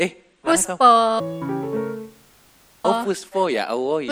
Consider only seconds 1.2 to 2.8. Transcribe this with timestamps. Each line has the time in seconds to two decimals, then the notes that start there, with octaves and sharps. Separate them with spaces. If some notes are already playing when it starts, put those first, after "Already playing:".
Already playing: E3 C#5
1.41 C#3
1.49 G4
1.63 A4
1.73 A3 A#4